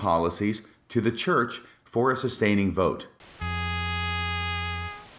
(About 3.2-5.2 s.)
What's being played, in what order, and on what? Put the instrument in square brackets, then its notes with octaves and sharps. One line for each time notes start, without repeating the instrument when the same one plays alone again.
[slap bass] F2 [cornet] G#4